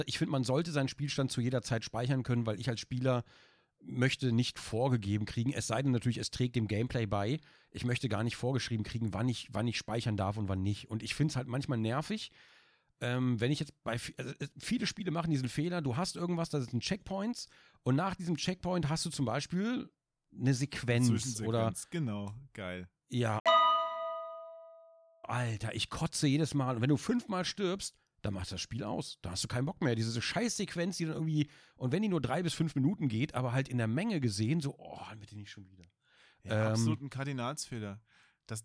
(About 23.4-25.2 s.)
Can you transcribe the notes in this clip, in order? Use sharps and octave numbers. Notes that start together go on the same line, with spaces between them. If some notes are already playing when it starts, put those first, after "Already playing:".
E5 B5 D#6